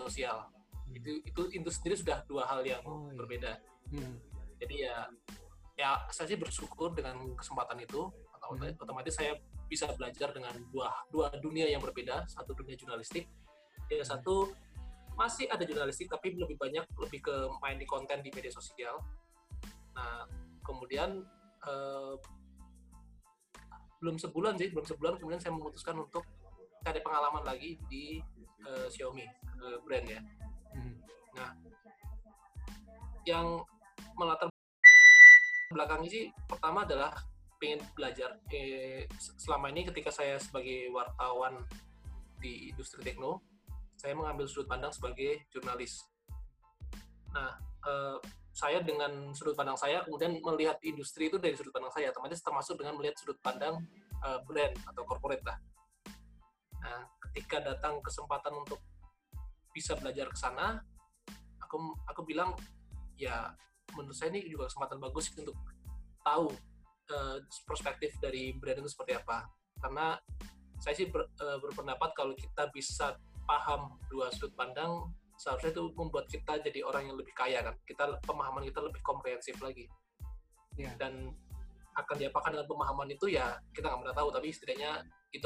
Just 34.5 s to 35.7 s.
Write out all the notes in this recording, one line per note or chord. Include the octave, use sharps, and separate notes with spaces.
B6